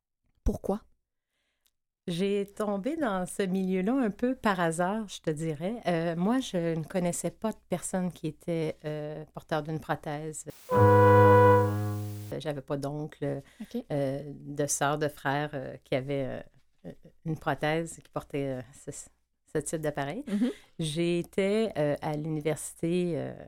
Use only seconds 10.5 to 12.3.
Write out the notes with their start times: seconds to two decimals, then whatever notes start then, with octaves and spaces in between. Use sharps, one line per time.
10.71 G#2 B4